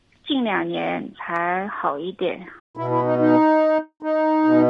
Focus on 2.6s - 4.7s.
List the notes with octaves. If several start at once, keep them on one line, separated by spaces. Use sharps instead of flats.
B2 E4
E4
D#4
D#4
D#4
B2